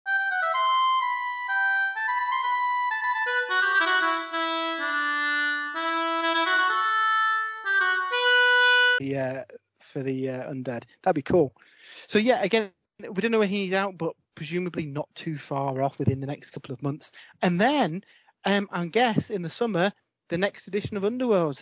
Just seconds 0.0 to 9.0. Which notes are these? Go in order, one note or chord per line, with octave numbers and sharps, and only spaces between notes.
G5
G5
F#5
E5
C6
B5
G5
A5
B5
B5
C6
B5
A5
B5
A5
B4
F#4
G4
G4
E4
F#4
E4
E4
D4
E4
E4
E4
F#4
F#4
A4
G4
F#4
B4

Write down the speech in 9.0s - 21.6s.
uh, for the uh, undead. That'd be cool. So yeah, again, we don't know when he's out, but presumably not too far off within the next couple of months. And then, um, I guess in the summer, the next edition of Underworlds.